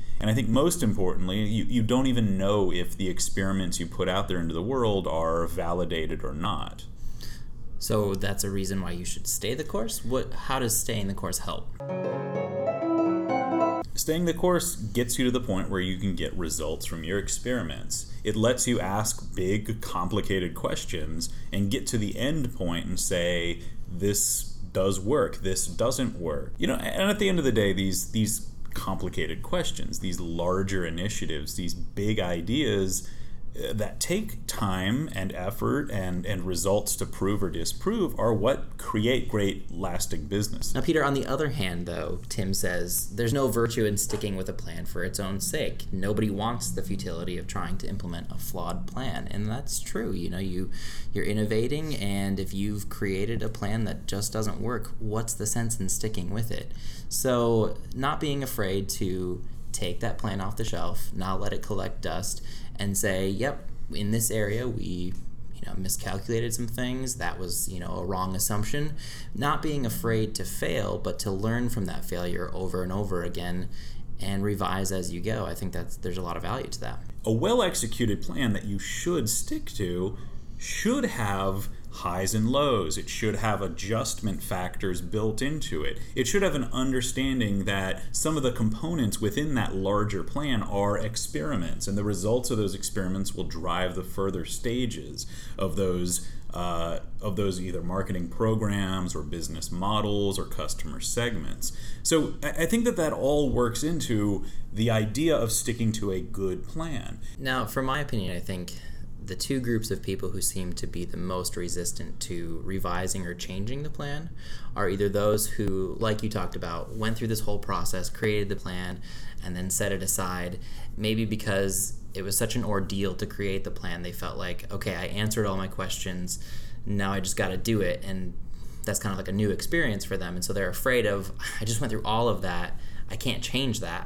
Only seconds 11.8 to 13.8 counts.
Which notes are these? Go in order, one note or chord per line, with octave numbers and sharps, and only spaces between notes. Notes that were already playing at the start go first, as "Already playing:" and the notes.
Already playing: C#3
F#3
C5
C#3
G#2 C#5
C4
E5
E4
E5
F#3
C4 F#5
E4
E5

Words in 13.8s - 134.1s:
Staying the course gets you to the point where you can get results from your experiments. It lets you ask big complicated questions and get to the end point and say this does work, this doesn't work. You know, and at the end of the day these these complicated questions, these larger initiatives, these big ideas that take time and effort and, and results to prove or disprove are what create great lasting business. Now, Peter, on the other hand, though, Tim says there's no virtue in sticking with a plan for its own sake. Nobody wants the futility of trying to implement a flawed plan, and that's true. You know, you you're innovating, and if you've created a plan that just doesn't work, what's the sense in sticking with it? So, not being afraid to take that plan off the shelf, not let it collect dust, and say, yep, in this area we you know miscalculated some things. That was you know a wrong assumption. Not being afraid to fail but to learn from that failure over and over again and revise as you go. I think that's there's a lot of value to that. A well executed plan that you should stick to should have highs and lows. It should have adjustment factors built into it. It should have an understanding that some of the components within that larger plan are experiments, and the results of those experiments will drive the further stages of those uh, of those either marketing programs or business models or customer segments. So I think that that all works into the idea of sticking to a good plan. Now, from my opinion, I think the two groups of people who seem to be the most resistant to revising or changing the plan are either those who, like you talked about, went through this whole process, created the plan, and then set it aside, maybe because it was such an ordeal to create the plan, they felt like, okay, I answered all my questions, now I just got to do it. And that's kind of like a new experience for them. And so they're afraid of, I just went through all of that, I can't change that.